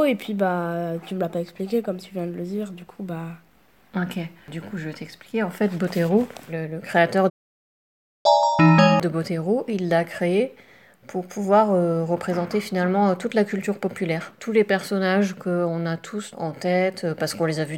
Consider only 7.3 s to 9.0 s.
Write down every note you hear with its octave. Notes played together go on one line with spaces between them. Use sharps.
D5 E5 G#5 A#5
A#5
E3 D#4 D#7
G#3 C#5 G#5 F7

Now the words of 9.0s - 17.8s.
de Botero, il l'a créé pour pouvoir euh, représenter finalement euh, toute la culture populaire. Tous les personnages qu'on a tous en tête, euh, parce qu'on les a vus